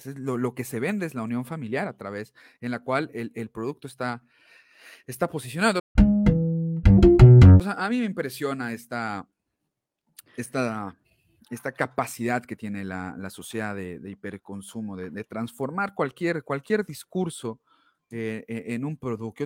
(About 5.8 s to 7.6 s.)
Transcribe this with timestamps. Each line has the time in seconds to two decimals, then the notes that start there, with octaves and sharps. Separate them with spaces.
5.98 G#3
6.26 E3
6.85 G2
7.03 F4
7.19 B2
7.42 F#2